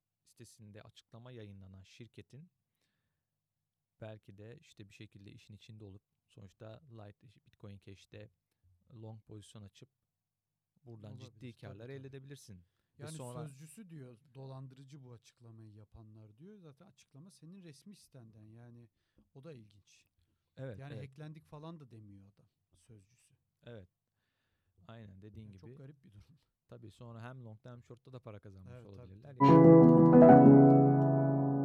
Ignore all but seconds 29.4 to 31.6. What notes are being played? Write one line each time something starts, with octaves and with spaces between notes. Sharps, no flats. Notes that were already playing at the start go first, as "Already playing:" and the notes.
Already playing: C#3 B5
E3
E3
B3
E3
B3
E5
C#3 F#5
C#3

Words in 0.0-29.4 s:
sitesinde açıklama yayınlanan şirketin belki de işte bir şekilde işin içinde olup sonuçta Lite Bitcoin Cash'te long pozisyon açıp buradan Olabilir, ciddi karlar elde edebilirsin. Ve Yani sonra sözcüsü diyor dolandırıcı bu açıklamayı yapanlar diyor. Zaten açıklama senin resmi sitenden yani o da ilginç. evet Yani evet, hacklendik falan da demiyor adam sözcüsü. evet. Aynen dediğin Yani gibi. Çok garip bir durum. Tabii sonra hem long'da hem short'ta da para kazanmış Evet, olabilirler. tabii.